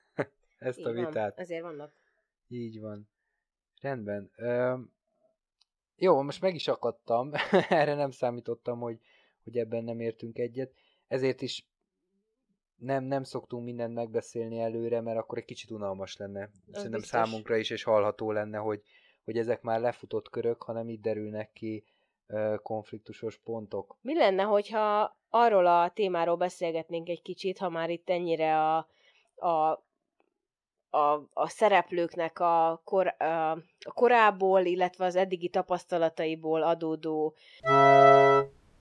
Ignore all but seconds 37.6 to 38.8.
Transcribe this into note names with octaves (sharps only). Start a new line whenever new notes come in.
C#3 E5